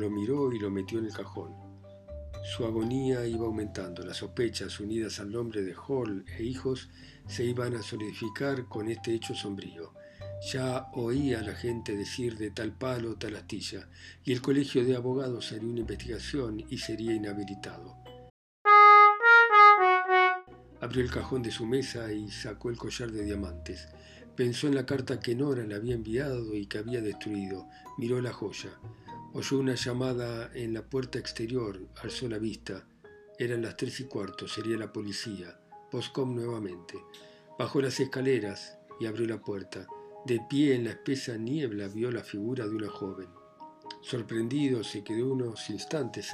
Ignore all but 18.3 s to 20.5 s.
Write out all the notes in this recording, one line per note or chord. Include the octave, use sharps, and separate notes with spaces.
G#4
A#4
G#4
F#4
F#4